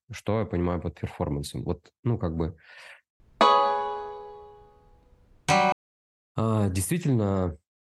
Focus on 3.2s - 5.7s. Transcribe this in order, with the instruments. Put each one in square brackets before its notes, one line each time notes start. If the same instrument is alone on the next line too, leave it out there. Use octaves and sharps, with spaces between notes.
[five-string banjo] G#4 B4 C#5
[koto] F#3 G3